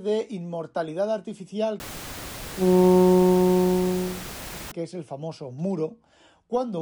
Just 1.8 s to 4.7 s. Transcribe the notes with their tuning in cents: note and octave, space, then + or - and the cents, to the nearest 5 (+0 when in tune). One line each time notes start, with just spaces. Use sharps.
F#3 -25